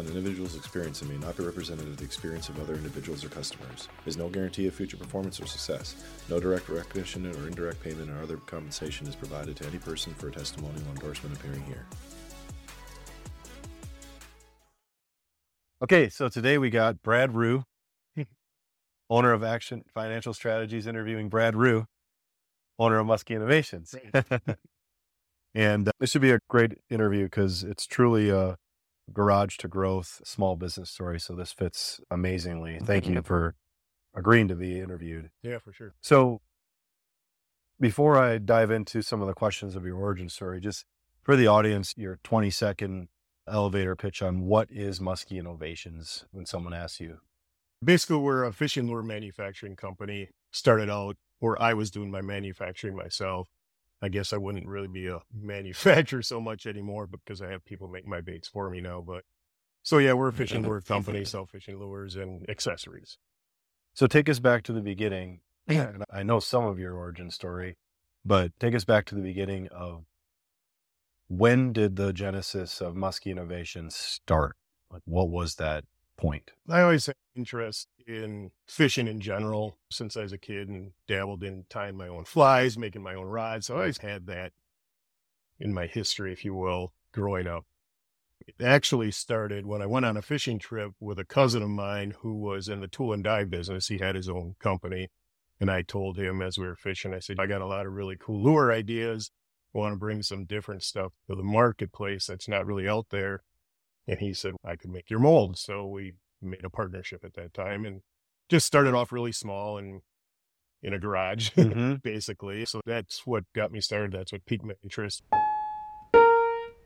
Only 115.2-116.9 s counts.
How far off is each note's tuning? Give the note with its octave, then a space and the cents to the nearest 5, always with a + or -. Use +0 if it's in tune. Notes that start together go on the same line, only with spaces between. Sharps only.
G#5 +40
A#4 -15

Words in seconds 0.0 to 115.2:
on an individual's experience and may not be representative of the experience of other individuals or customers. Is no guarantee of future performance or success. No direct recognition or indirect payment or other compensation is provided to any person for a testimonial endorsement appearing here. Okay, so today we got Brad Ruh, owner of Action Financial Strategies, interviewing Brad Ruh, owner of Musky Innovations. And uh, this should be a great interview because it's truly a garage to growth small business story. So this fits amazingly. Thank you for agreeing to be interviewed. Yeah, for sure. So before I dive into some of the questions of your origin story, just for the audience, your 20 second elevator pitch on what is Musky Innovations when someone asks you. Basically, we're a fishing lure manufacturing company. Started out where I was doing my manufacturing myself. I guess I wouldn't really be a manufacturer so much anymore because I have people make my baits for me now. But so yeah, we're a fishing lure company, sell fishing lures and accessories. So take us back to the beginning. And I know some of your origin story, but take us back to the beginning of when did the genesis of Musky Innovation start? Like, what was that point? I always had interest in fishing in general since I was a kid and dabbled in tying my own flies, making my own rods. So I always had that in my history, if you will, growing up. It actually started when I went on a fishing trip with a cousin of mine who was in the tool and die business. He had his own company. And I told him as we were fishing, I said, I got a lot of really cool lure ideas. I want to bring some different stuff to the marketplace that's not really out there. And he said, I could make your mold. So we made a partnership at that time and just started off really small and in a garage, mm-hmm. basically. So that's what got me started. That's what piqued my interest.